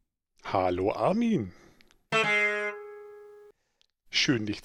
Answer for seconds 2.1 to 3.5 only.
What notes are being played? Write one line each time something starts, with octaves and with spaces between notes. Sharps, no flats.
A3
G#3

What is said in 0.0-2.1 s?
Hallo Armin.